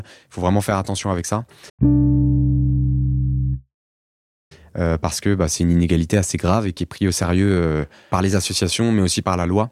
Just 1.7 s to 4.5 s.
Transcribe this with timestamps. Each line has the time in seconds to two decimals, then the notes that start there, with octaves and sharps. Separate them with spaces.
1.81 C2 C4 D4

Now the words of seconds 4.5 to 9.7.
euh, parce que bah, c'est une inégalité assez grave et qui est prise au sérieux par les associations, mais aussi par la loi.